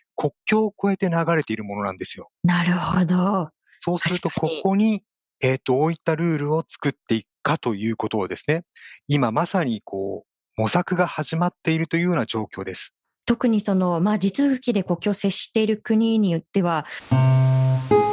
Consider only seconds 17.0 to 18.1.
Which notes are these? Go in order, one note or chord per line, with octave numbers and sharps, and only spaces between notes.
C3
G#4